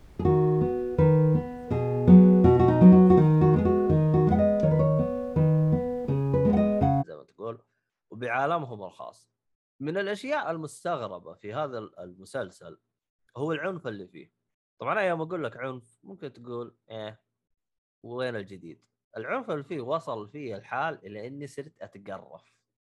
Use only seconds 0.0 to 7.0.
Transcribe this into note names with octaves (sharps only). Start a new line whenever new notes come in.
G#4
D#3 F#4
B3
D#3 B4
B3
B2 G#4
F#3 B3
B2 F#4
F#4
D#4
F#3 B3
F#4
F#4
D#3 D#4
F#4
G#3 B3 G#4
F#4
D#3 D#4
F#4
G#3 B3 F#5
D#5
D#3 C#5
B4
C#5
B3
D#3 B4
B3
C#3 G#4
B4
G#3 B3
F#5
D#5
C#3 F#5